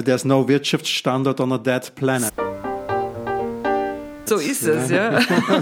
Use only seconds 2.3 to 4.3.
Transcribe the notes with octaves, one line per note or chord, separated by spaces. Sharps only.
G2 A#4 D5
C4 G4
A#2 G4
A#2
G4
A#3
D4 G4